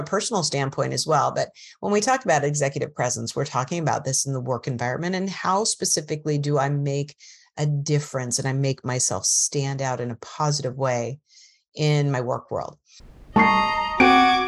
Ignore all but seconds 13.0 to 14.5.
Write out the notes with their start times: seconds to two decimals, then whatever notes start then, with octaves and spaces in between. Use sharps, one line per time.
13.36 G3 A3 D#5 A5 A#5 C#6 C7
14.00 C4 F#4 G5 D6 G#6 D7 D#7